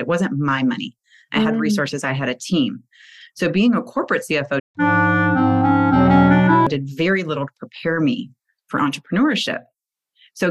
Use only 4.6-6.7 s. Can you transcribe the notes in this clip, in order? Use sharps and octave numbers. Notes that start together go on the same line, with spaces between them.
G#2 F3 D4
G#2 F3 C4
C#4
E2 B2 F#3 C4
C#4
D4
B2 E4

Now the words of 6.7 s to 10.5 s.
did very little to prepare me for entrepreneurship. So